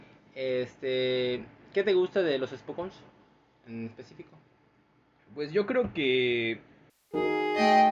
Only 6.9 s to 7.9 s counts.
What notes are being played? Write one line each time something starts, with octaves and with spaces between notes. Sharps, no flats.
D#4 F#4 G#4 A#4
A3 D#5 G5